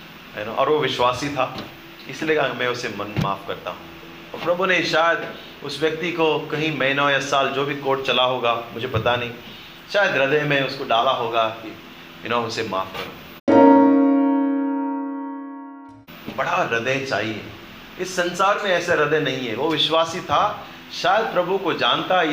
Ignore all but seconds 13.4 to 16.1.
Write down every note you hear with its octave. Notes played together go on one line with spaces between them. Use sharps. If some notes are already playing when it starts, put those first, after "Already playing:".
C#4 D#4 A#4 F5 A#5